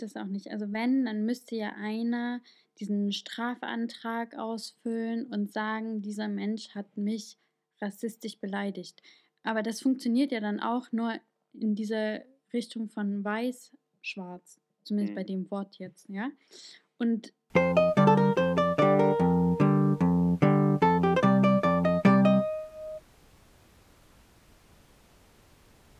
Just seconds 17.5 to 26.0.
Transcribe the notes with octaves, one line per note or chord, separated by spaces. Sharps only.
F2 C5
D#5
D3 G3 D5
A4
A#4
F2 C5
D5
D3 G3 D5
A#4
F2
D3 G3
F2
D3 G3
F2 A4
G4
C5
C3 G3 D5
D5
F2 D5
D#5
C3 G3 D5
D#5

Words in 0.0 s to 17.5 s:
das auch nicht. Also wenn, dann müsste ja einer diesen Strafantrag ausfüllen und sagen, dieser Mensch hat mich rassistisch beleidigt. aber das funktioniert ja dann auch nur in dieser Richtung von weiß-schwarz, zumindest bei Mhm. dem Wort jetzt, ja. Und